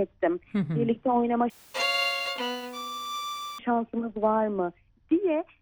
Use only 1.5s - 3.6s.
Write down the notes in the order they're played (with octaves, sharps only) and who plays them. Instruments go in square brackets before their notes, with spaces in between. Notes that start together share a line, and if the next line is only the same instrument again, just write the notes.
[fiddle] C#5 F5
B3
D6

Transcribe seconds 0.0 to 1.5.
ettim. Birlikte oynama